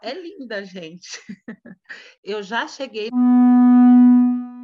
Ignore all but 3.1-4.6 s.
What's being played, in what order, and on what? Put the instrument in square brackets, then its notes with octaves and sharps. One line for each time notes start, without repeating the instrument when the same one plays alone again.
[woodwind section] B3